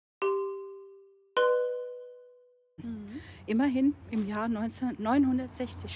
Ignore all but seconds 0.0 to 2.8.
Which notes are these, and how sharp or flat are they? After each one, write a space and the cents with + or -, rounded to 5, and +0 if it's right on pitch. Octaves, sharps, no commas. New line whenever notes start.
G4 +0 C6 -15
B4 +0 D#5 -45 C6 -20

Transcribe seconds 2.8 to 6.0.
Mhm. Immerhin im Jahr 1960